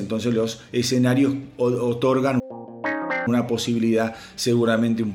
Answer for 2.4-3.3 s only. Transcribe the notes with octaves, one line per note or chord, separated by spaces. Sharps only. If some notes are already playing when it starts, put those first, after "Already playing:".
Already playing: C4
A#2
A#2
G#3 C#4 D#4
F3
C4 D4